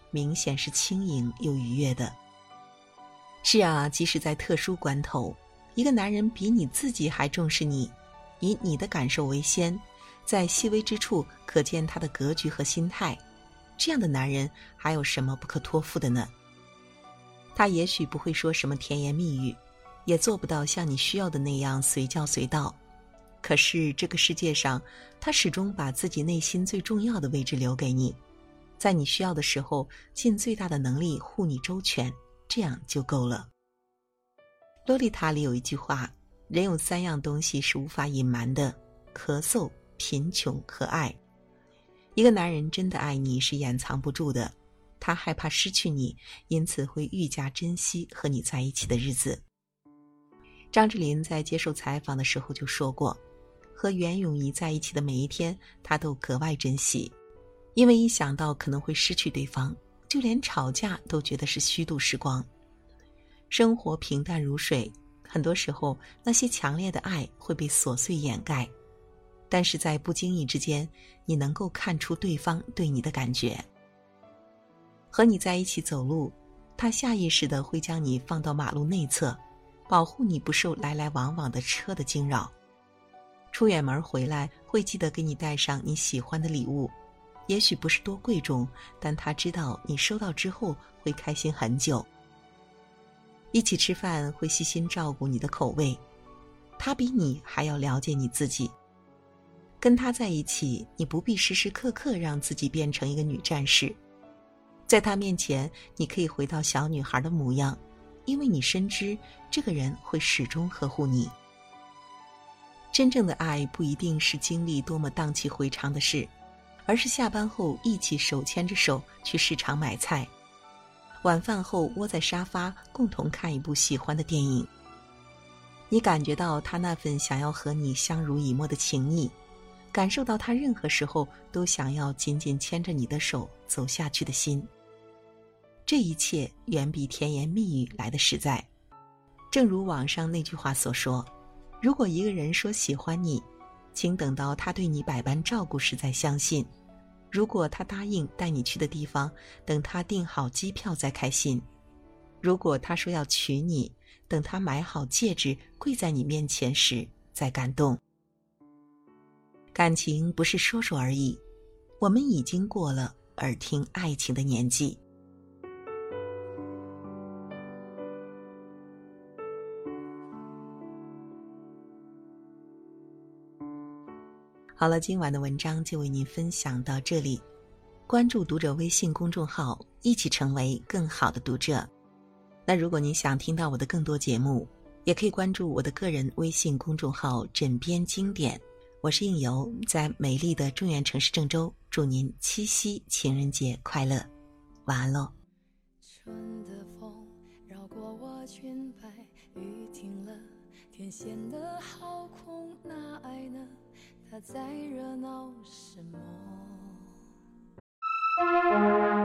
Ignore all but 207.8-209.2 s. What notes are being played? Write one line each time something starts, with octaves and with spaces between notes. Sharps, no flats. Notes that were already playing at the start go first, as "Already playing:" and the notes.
E6
F4
G#3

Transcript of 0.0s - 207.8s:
明显是轻盈又愉悦的。是啊，即使在特殊关头，一个男人比你自己还重视你，以你的感受为先，在细微之处可见他的格局和心态，这样的男人还有什么不可托付的呢？他也许不会说什么甜言蜜语，也做不到像你需要的那样随叫随到。可是这个世界上，他始终把自己内心最重要的位置留给你，在你需要的时候，尽最大的能力护你周全，这样就够了。洛丽塔里有一句话：人有三样东西是无法隐瞒的，咳嗽、贫穷和爱。一个男人真的爱你是掩藏不住的。他害怕失去你，因此会愈加珍惜和你在一起的日子。张智霖在接受采访的时候就说过，和袁咏仪在一起的每一天，他都格外珍惜，因为一想到可能会失去对方，就连吵架都觉得是虚度时光。生活平淡如水，很多时候那些强烈的爱会被琐碎掩盖，但是在不经意之间，你能够看出对方对你的感觉。和你在一起走路，他下意识的会将你放到马路内侧，保护你不受来来往往的车的惊扰。出远门回来，会记得给你带上你喜欢的礼物，也许不是多贵重，但他知道你收到之后会开心很久。一起吃饭会细心照顾你的口味，他比你还要了解你自己。跟他在一起，你不必时时刻刻让自己变成一个女战士。在他面前，你可以回到小女孩的模样，因为你深知这个人会始终呵护你。真正的爱不一定是经历多么荡气回肠的事，而是下班后一起手牵着手去市场买菜，晚饭后窝在沙发共同看一部喜欢的电影。你感觉到他那份想要和你相濡以沫的情谊。感受到他任何时候都想要紧紧牵着你的手走下去的心。这一切远比甜言蜜语来的实在。正如网上那句话所说：“如果一个人说喜欢你，请等到他对你百般照顾时再相信；如果他答应带你去的地方，等他订好机票再开心；如果他说要娶你，等他买好戒指跪在你面前时再感动。”感情不是说说而已，我们已经过了耳听爱情的年纪。好了，今晚的文章就为您分享到这里。关注读者微信公众号，一起成为更好的读者。那如果您想听到我的更多节目，也可以关注我的个人微信公众号“枕边经典”。我是应由，在美丽的中原城市郑州，祝您七夕情人节快乐，晚安喽。春的风绕过我裙摆，雨停了，天显得好空，那爱呢？它在热闹什么？